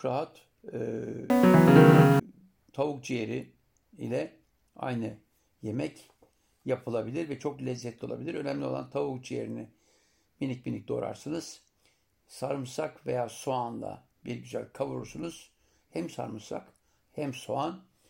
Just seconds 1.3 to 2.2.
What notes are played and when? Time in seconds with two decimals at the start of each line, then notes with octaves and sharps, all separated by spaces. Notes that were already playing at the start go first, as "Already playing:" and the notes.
Already playing: B3 C#4
1.43 F#3
1.54 E3
1.68 C#3
1.76 D#3
1.93 D#3
1.98 C#3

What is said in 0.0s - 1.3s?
rahat e,